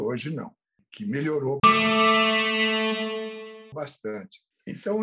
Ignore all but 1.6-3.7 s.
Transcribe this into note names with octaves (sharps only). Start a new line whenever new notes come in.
A3 D6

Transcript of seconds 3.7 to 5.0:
bastante. Então,